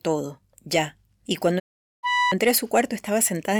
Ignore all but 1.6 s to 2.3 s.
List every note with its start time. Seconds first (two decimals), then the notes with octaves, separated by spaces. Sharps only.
2.04 B5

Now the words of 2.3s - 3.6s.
entré a su cuarto estaba sentada